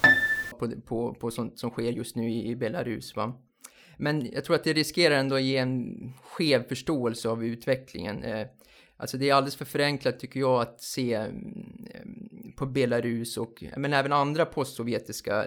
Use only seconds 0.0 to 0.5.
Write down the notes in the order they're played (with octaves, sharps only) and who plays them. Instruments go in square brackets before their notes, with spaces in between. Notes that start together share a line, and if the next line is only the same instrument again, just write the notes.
[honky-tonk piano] A6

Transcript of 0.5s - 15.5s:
på, på, på sånt som sker just nu i, i Belarus. Va? Men jag tror att det riskerar ändå att ge en skev förståelse av utvecklingen. Eh, alltså det är alldeles för förenklat tycker jag att se mm, eh, på Belarus och men även andra postsovjetiska